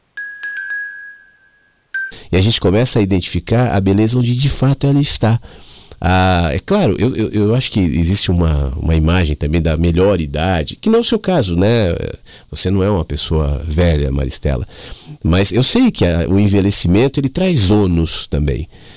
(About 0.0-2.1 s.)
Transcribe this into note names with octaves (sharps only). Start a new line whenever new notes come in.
G#6
G#6
G6
G#6
G6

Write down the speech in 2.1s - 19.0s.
E a gente começa a identificar a beleza onde de fato ela está. Ah, é claro, eu, eu, eu, acho que existe uma, uma imagem também da melhor idade, que não é o seu caso, né? Você não é uma pessoa velha, Maristela. Mas eu sei que a, o envelhecimento ele traz ônus também.